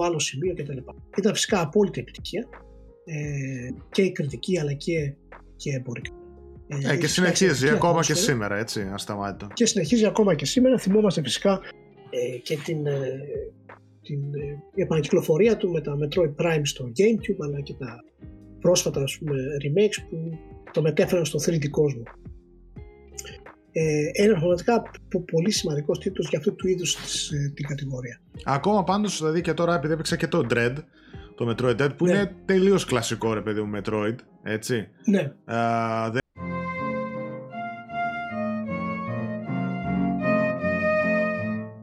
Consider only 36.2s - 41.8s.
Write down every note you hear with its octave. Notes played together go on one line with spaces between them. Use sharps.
F2 C3 F3 C5
F#2 C#3 A3
C3 D#3 A3
A#2 A3 F5
D#2 C#3 A3 F5
A2 A3 D#5
F2 D#3 A3 C#5
A#2 F3 A3 D#5
C3 D#3 F#3 F5
D#2 C#3 F#3 A#3
C3 F3 A3 D#5
F#2 F3 A3 D#5
C3 F3 A3
A2 A3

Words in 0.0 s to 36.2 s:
άλλο σημείο κτλ. Ήταν φυσικά απόλυτη επιτυχία ε, και η κριτική αλλά και, και εμπορικά. Ε, και συνεχίζει ακόμα και σήμερα, έτσι, ασταμάτητο. Και συνεχίζει ακόμα και σήμερα. Θυμόμαστε φυσικά ε, και την, ε, την ε, επανακυκλοφορία του με τα Metroid Prime στο Gamecube αλλά και τα πρόσφατα ας πούμε, remakes που το μετέφεραν στο 3D κόσμο. Ε, ένα πραγματικά πολύ σημαντικός τίτλος για αυτού του είδους ε, την κατηγορία. Ακόμα πάντως, δηλαδή και τώρα επειδή έπαιξα και το Dread, το Metroid Dread, που ναι. είναι τελείως κλασικό ρε παιδί μου Metroid, έτσι. Ναι. Α, δεν